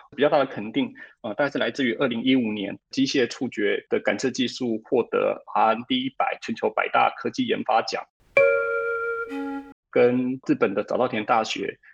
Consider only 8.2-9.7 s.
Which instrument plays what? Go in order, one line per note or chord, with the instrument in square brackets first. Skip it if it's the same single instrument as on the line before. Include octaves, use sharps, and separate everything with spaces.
[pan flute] A#4 [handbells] C#5 D7
[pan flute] C#4